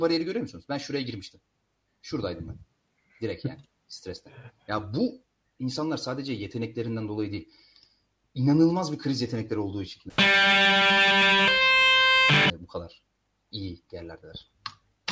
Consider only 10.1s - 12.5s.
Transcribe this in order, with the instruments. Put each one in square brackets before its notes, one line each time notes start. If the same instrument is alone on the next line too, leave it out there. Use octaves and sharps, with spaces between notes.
[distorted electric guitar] G3
C5
D3 G3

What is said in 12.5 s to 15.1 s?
de bu kadar iyi yerlerdeler.